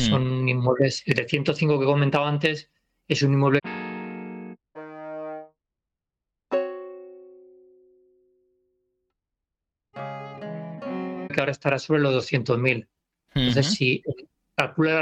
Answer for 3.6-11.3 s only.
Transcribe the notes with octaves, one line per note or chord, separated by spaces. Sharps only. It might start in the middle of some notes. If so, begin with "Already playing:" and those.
F#3 A#3 D#4 G#4 A4
D#3
C4 F#4 C#5
C#3 G#3 G4 G#4
E3 G#3
F#3 C4 C#4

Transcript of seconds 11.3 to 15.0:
que ahora estará sobre los 200.000. Entonces, si calcula la